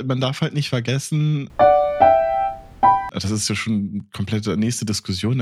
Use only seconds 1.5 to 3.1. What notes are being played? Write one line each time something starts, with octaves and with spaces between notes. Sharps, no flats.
D5 F#5
E5 G5
G5 B5